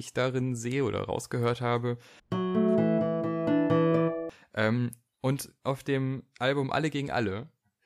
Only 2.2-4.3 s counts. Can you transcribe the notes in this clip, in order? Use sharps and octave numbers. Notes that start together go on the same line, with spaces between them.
F#3
A3
E3
E3
E3
D4
E3
D5